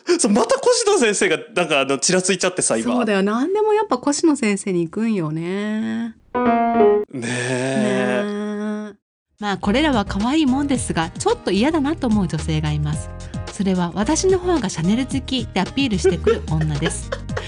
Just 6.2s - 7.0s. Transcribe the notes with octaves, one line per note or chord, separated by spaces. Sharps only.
B3
A#3
A#3
G#3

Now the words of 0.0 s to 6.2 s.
また越野先生がなんかあのちらついちゃってさ今。そうだよ。何でもやっぱ越野先生に行くんよね。